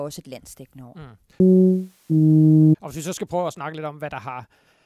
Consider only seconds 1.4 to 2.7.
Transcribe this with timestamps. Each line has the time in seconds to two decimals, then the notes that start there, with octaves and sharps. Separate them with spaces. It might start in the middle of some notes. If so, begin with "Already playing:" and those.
Already playing: F#3
2.10 D#3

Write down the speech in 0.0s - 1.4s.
også et landsdækkende år. Mm.